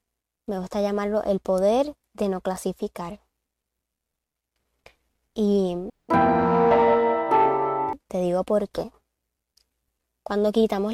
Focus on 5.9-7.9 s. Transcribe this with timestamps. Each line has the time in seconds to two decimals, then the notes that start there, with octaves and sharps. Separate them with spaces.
6.10 F2 A#3 B3 E4 G5
6.71 D5 E5 A#5
7.31 C#3 G4 A4